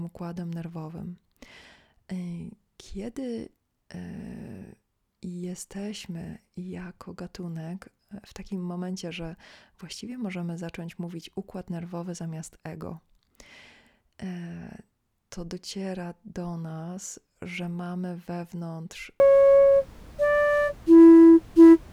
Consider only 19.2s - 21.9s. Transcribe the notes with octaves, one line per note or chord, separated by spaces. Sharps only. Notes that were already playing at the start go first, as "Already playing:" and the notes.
Already playing: C#5
D5
E4
E4